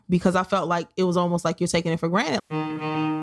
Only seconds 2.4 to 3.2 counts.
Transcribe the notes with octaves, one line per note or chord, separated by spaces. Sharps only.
D#3
D#3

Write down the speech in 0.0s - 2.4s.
because I felt like it was almost like you're taking it for granted.